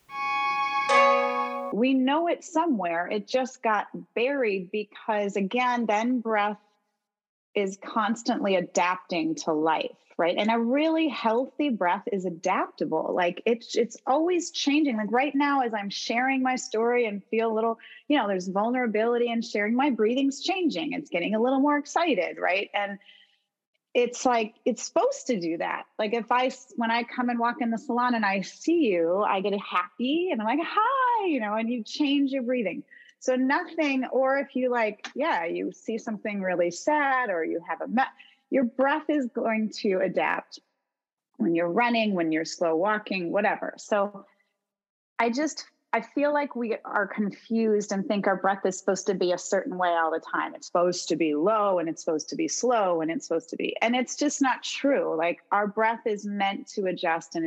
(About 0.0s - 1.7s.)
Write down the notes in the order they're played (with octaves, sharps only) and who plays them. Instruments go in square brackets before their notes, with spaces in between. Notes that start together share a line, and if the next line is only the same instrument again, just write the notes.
[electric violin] G#5 C#6
[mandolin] B3 C#5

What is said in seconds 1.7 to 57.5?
We know it somewhere. It just got buried because, again, then breath is constantly adapting to life, right? And a really healthy breath is adaptable. Like it's it's always changing. Like right now, as I'm sharing my story and feel a little, you know, there's vulnerability and sharing my breathing's changing. It's getting a little more excited, right? And it's like it's supposed to do that. Like if I when I come and walk in the salon and I see you, I get happy and I'm like, hi, you know, and you change your breathing. So nothing, or if you like, yeah, you see something really sad or you have a me- your breath is going to adapt when you're running, when you're slow walking, whatever. So I just I feel like we are confused and think our breath is supposed to be a certain way all the time. It's supposed to be low and it's supposed to be slow and it's supposed to be, and it's just not true. Like our breath is meant to adjust and